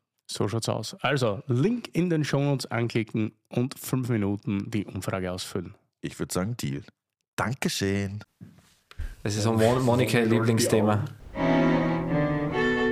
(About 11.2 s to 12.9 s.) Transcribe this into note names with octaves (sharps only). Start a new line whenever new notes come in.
B2 E3 C4 C#4 D#4 E4
D3 D#3
B2 F#4 A4